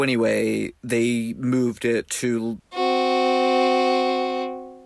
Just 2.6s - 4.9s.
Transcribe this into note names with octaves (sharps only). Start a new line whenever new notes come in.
C4 F#4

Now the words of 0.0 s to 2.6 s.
anyway, they moved it to